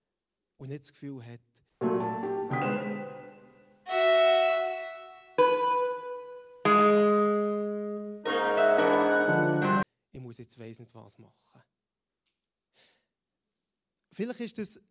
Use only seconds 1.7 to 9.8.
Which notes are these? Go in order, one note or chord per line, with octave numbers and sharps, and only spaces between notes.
A#2 F#3 A3
A5
G4
B2 D3 G5 D#6 B6
G#3 B4 C5 E7
F#4 E5
B4
G#3
G#2 A#3 C#4 D#4 A#4
E5 F#5
E3 B3 D4 A#4
D3 F3 D4
G1 C3 F#3 G3 G5